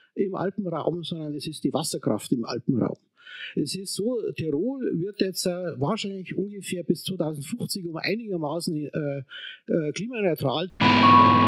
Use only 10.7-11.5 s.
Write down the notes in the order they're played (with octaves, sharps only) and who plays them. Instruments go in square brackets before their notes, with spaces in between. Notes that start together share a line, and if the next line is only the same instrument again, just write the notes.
[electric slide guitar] G#2 E3 B3 [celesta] B5
[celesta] C#6
B5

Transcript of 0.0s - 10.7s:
im Alpenraum, sondern es ist die Wasserkraft im Alpenraum. Es ist so, Tirol wird jetzt äh, wahrscheinlich ungefähr bis 2050, um einigermaßen äh, klimaneutral